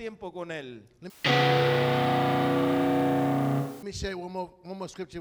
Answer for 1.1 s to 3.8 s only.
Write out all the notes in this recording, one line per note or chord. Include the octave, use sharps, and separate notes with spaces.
C#3 B3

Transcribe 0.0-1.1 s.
tiempo con Él. Let